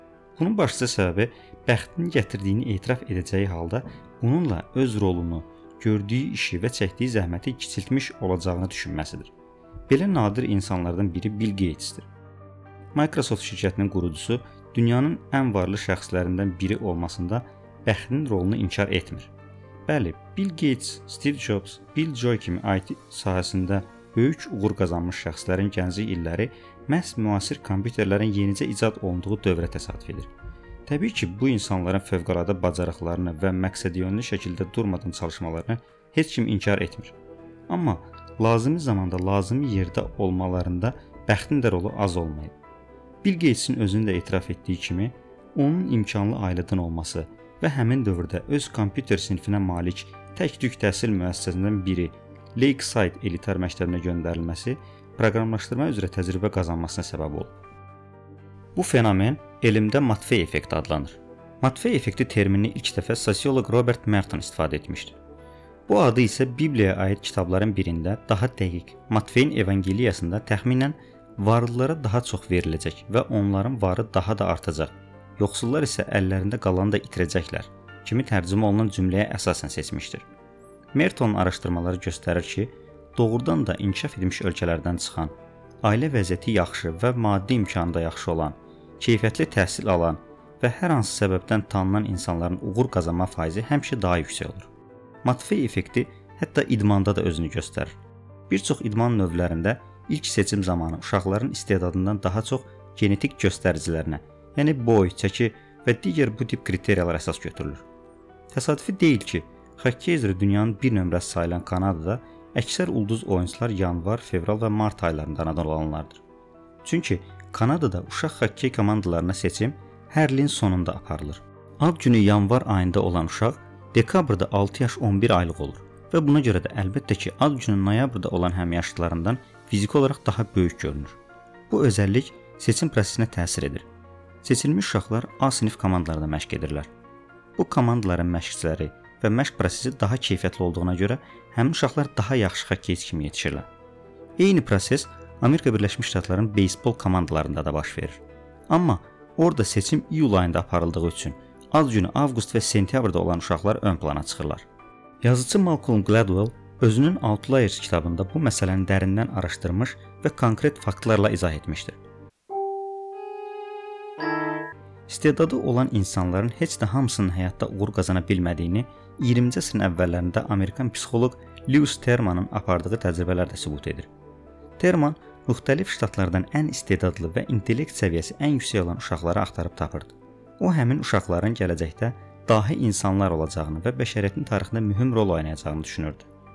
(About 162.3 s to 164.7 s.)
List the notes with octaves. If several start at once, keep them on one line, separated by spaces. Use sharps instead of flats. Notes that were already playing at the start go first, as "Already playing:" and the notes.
G4 G5
G#4
D#3 E4 A4 B5 G#6 A#6